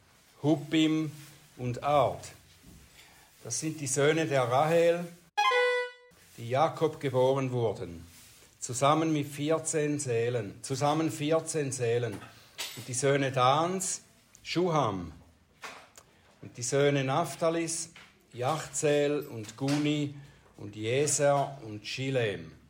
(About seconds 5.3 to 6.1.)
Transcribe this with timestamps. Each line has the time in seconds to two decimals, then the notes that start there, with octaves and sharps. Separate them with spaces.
5.38 G#5
5.44 C6
5.51 B4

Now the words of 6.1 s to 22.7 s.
die Jakob geboren wurden, zusammen mit 14 Seelen, zusammen 14 Seelen. Und die Söhne Dans, Schuham. Und die Söhne Naphtalis, Jachzel und Guni und Jeser und Shilem.